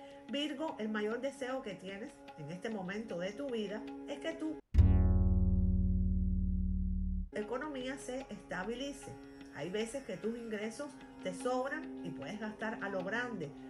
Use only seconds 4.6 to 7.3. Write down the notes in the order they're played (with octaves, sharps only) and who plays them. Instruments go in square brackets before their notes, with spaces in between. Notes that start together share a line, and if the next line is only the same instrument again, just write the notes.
[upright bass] D1 F#2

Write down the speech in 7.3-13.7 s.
economía se estabilice Hay veces que tus ingresos te sobran y puedes gastar a lo grande,